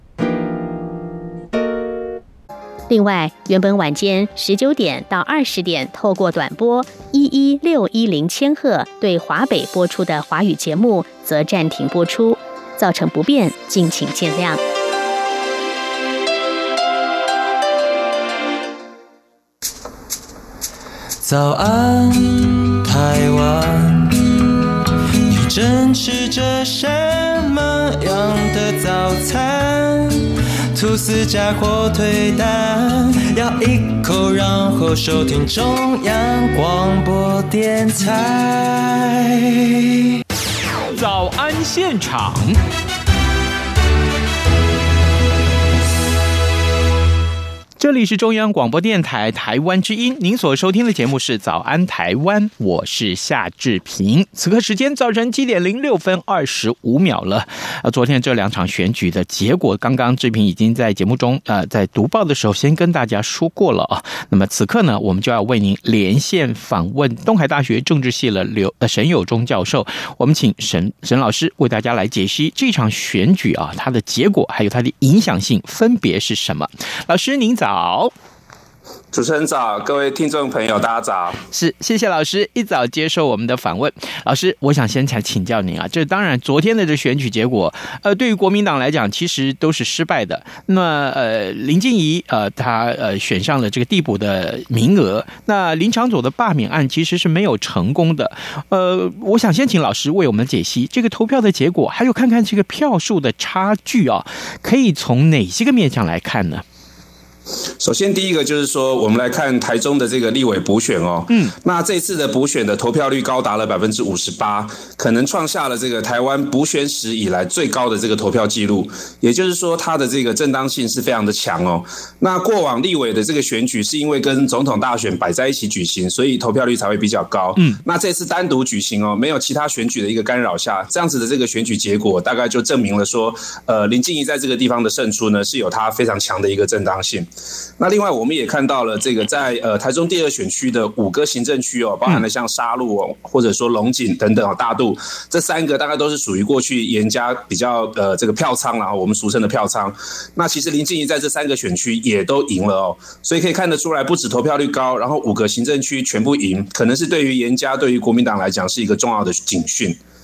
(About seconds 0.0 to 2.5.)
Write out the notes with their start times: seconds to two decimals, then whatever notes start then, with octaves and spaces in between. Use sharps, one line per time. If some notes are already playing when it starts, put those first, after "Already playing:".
0.18 E3 F3 A#3 D4 D#4 G4
1.53 A#3 F#4 A4 A#4 D#5